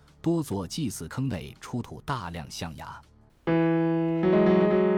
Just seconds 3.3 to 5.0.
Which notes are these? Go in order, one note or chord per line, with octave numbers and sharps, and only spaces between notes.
E3
F#3
G#3
F#3
G#3
F#3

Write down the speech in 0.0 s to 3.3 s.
多座祭祀坑内出土大量象牙。